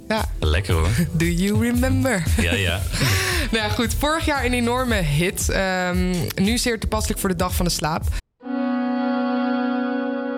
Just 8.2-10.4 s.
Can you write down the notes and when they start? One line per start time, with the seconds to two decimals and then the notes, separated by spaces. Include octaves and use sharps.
8.44 B3 C#4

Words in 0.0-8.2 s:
Ja. Lekker hoor. Do you remember? Ja, ja. nou ja, goed. Vorig jaar een enorme hit. Um, nu zeer toepasselijk voor de dag van de slaap.